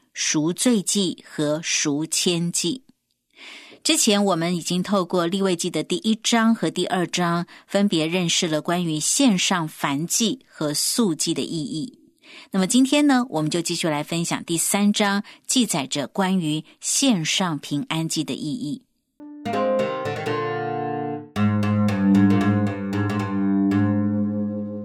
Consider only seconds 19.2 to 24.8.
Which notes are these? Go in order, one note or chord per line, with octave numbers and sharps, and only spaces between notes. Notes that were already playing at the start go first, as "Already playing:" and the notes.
Already playing: D4
A#3
G#3 C4
C3 D#3
D3
D#3
A#2 D3
G#2
G#2
G2
G#2
A#2
G#2
G2
G#2
G#2
G2
G#2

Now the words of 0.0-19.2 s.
赎罪祭和赎愆祭，之前我们已经透过立位记的第一章和第二章，分别认识了关于线上凡祭和素祭的意义。那么今天呢，我们就继续来分享第三章，记载着关于线上平安祭的意义。